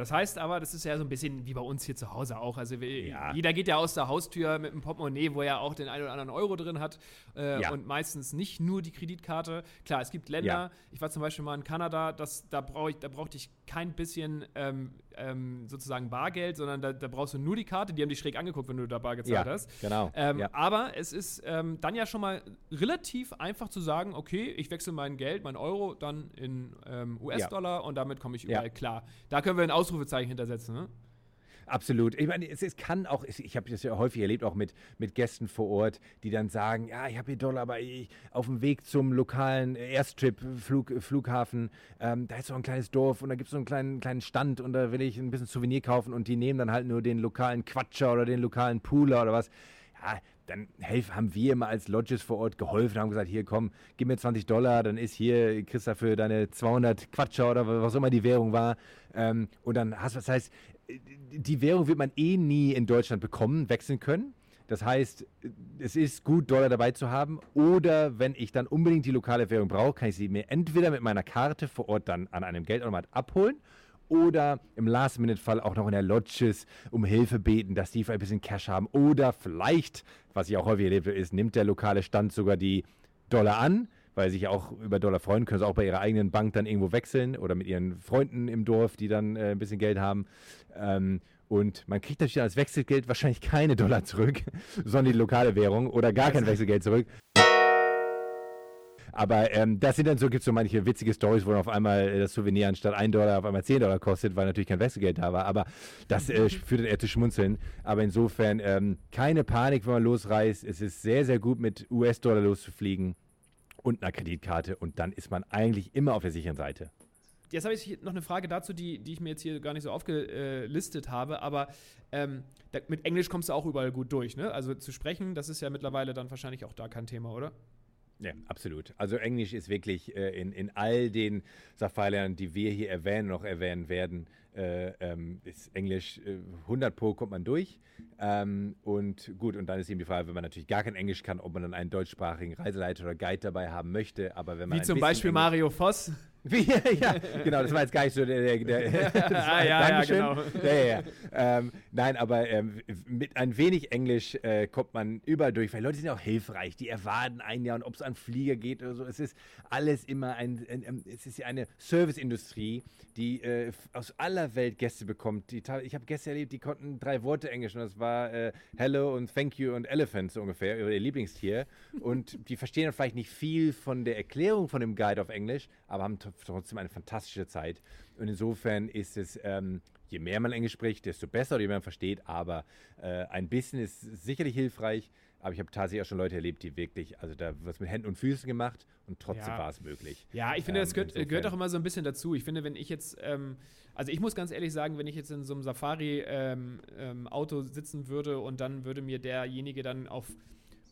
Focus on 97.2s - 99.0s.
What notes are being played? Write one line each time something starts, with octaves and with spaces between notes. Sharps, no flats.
F#4 A#4 D#5 E5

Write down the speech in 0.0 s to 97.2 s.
Das heißt aber, das ist ja so ein bisschen wie bei uns hier zu Hause auch. Also Ja. jeder geht ja aus der Haustür mit einem Portemonnaie, wo er auch den einen oder anderen Euro drin hat äh, Ja. und meistens nicht nur die Kreditkarte. Klar, es gibt Länder, Ja. ich war zum Beispiel mal in Kanada, das, da, brauch ich, da brauchte ich kein bisschen ähm, ähm, sozusagen Bargeld, sondern da, da brauchst du nur die Karte. Die haben dich schräg angeguckt, wenn du da bar gezahlt Ja, hast. genau. Ähm, Ja. Aber es ist ähm, dann ja schon mal relativ einfach zu sagen, okay, ich wechsle mein Geld, mein Euro, dann in ähm, US-Dollar und damit komme ich Ja. überall klar. Da können wir ein Ausrufezeichen hintersetzen, ne? Absolut. Ich meine, es, es kann auch, ich habe das ja häufig erlebt, auch mit, mit Gästen vor Ort, die dann sagen, ja, ich habe hier Dollar, aber ich, auf dem Weg zum lokalen Airstrip, Flug, Flughafen, ähm, da ist so ein kleines Dorf und da gibt es so einen kleinen, kleinen Stand und da will ich ein bisschen Souvenir kaufen und die nehmen dann halt nur den lokalen Quatscher oder den lokalen Pooler oder was. Ja, dann helf, haben wir immer als Lodges vor Ort geholfen, haben gesagt, hier komm, gib mir 20 Dollar, dann ist hier, kriegst du dafür deine 200 Quatscher oder was auch immer die Währung war. Ähm, und dann hast du, das heißt, die Währung wird man eh nie in Deutschland bekommen, wechseln können. Das heißt, es ist gut, Dollar dabei zu haben. Oder wenn ich dann unbedingt die lokale Währung brauche, kann ich sie mir entweder mit meiner Karte vor Ort dann an einem Geldautomat abholen oder im Last-Minute-Fall auch noch in der Lodges um Hilfe beten, dass die vielleicht ein bisschen Cash haben. Oder vielleicht, was ich auch häufig erlebe, ist, nimmt der lokale Stand sogar die Dollar an, weil sie sich auch über Dollar freuen, können sie auch bei ihrer eigenen Bank dann irgendwo wechseln oder mit ihren Freunden im Dorf, die dann äh, ein bisschen Geld haben. Ähm, und man kriegt natürlich als Wechselgeld wahrscheinlich keine Dollar zurück, sondern die lokale Währung oder gar kein Wechselgeld zurück.